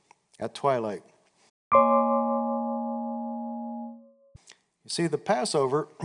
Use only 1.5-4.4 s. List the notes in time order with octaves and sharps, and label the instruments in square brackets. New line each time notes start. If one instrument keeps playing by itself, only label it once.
[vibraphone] A#3 D#5 G#5 [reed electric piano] C#5 C6 D6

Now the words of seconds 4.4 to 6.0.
You see, the Passover